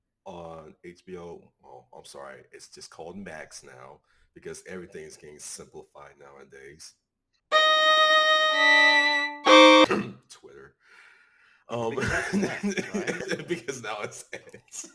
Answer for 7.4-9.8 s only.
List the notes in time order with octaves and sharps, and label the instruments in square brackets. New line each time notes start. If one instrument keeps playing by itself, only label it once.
[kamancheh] D#5
[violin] D4 B6
[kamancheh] D#4 C5 [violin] C#6 D6